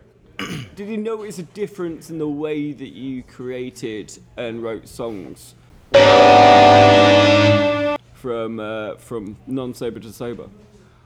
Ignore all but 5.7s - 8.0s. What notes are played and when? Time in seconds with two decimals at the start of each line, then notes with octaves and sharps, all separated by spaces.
5.95 G#2 C3 B3 D4 C#5